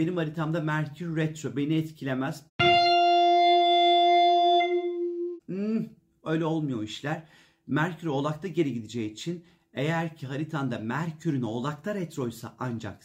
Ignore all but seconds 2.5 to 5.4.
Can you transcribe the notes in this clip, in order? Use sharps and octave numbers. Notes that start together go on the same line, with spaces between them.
F4 F5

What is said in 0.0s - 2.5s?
benim haritamda Merkür Retro beni etkilemez.